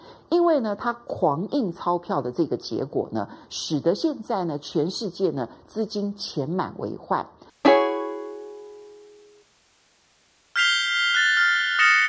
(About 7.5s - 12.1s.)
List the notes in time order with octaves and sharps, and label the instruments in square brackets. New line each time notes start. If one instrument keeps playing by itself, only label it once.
[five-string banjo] D4 E4 F#4 G#4 C#5
[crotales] F6 G6 B6 C7 F7 G7
F#6 A6
F6
D#6 F6 A6 A#6 C#7 E7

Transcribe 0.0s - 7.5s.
因为呢，它狂印钞票的这个结果呢，使得现在呢，全世界呢资金钱满为患。